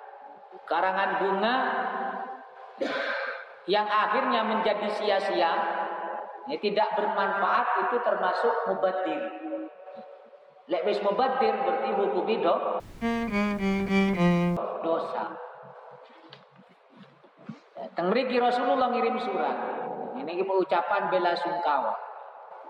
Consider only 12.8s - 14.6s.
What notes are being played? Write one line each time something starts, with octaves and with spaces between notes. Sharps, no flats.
A#3
G#3
G3
G3
F3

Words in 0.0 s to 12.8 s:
Karangan bunga yang akhirnya menjadi sia-sia, ini tidak bermanfaat itu termasuk mubadir. Lek wis mubadir berarti hukumi do,